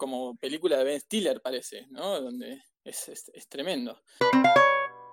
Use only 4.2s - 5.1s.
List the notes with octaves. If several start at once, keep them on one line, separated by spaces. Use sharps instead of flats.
B4
C4
F5
C#5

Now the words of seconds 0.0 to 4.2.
Como película de Ben Stiller parece, ¿no? Donde es, es- es tremendo.